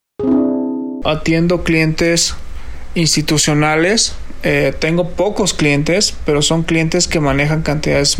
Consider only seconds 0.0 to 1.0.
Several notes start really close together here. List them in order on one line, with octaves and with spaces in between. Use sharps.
G#4 C4 E4 D4